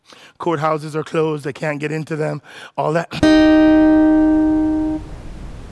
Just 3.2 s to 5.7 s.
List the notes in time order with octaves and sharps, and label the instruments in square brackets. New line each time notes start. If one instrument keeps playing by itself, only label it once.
[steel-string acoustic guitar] D#4 G4